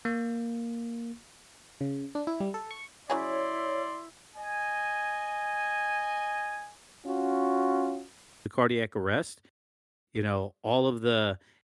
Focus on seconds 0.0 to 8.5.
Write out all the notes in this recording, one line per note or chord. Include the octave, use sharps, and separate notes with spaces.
A#3
C#3
D4
E4
G3
A4
C#6
C#3 F#3 E4 G#4 C#5 D5 C6
D#5 G#5
C#4 F4 F#4